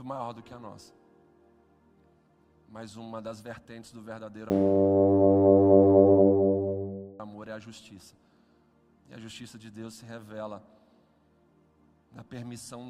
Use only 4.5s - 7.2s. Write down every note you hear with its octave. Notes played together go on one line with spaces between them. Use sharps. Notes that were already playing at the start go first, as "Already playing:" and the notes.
Already playing: G2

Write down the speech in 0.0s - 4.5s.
maior do que a nossa. Mas uma das vertentes do verdadeiro